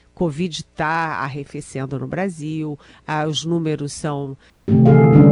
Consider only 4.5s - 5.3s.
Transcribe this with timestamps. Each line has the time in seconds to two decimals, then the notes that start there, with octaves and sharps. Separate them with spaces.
4.68 C3 D#3 E3 A3 G4
4.86 D3 E3 G#4 A4 F5
5.13 D3 G3 G#3 C#4 D4